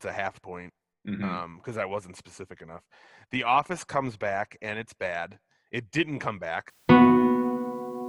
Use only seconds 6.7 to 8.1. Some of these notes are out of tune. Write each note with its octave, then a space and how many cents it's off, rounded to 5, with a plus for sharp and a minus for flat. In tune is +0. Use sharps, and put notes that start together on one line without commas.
B3 +0 F#4 -10